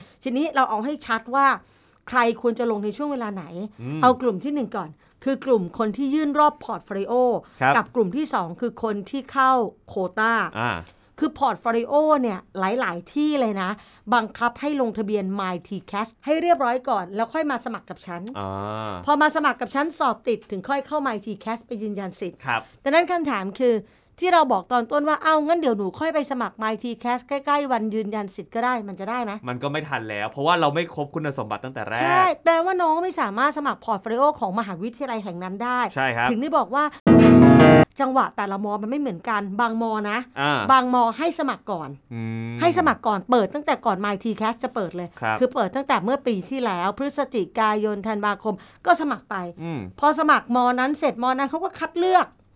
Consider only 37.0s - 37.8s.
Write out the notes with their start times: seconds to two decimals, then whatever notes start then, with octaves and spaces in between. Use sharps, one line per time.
37.07 F#2 B2 E3 A3
37.25 B2
37.42 C#3
37.59 D#3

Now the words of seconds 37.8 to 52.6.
จังหวะแต่ละมอมันไม่เหมือนกัน บางมอนะอ่าบางมอให้สมัครก่อนอื มให้สมัครก่อนเปิดตั้งแต่ก่อน myTCAS จะเปิดเลยครับเปิดตั้งแต่เมื่อปีที่แล้ว พฤศจิกายนธันวาคม ก็สมัครไปอืมพอสมัครมอนั้นเสร็จมอนั้นเขาก็คัดเลือก